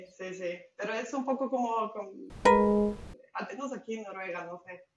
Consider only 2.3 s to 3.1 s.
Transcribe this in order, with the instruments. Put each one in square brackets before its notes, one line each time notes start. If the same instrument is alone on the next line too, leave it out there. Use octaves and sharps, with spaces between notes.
[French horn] G#3 [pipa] A#4 B4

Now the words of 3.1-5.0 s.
al menos aquí en Noruega, no sé.